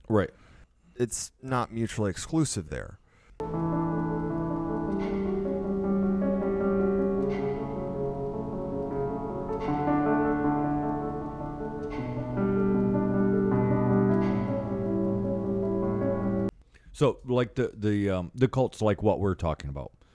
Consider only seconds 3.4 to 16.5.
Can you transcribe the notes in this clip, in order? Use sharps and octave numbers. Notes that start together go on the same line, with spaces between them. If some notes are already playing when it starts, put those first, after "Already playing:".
Already playing: E3 A3 D4 A4
E3
D4
A3
A4
E3
D4
A3
G3
G3
F#4
C#4
G3
G3
F#4
C#4
G3
G3
F#4
C#4
C#3
C#3
A3
F#3
C#3
C#3
A3
F#3
C#3
C#3
A3
F#3
A4
D3
D4
A3
A4
D3
D4
A3
A4
D3
D4
A3
A4
B2
D4
G3
A4
B2
D4
G3
A4
B2
D4
G3
E4
A2
C#4
G3
E4
A2
C#4
G3
E4
A2
C#4
G3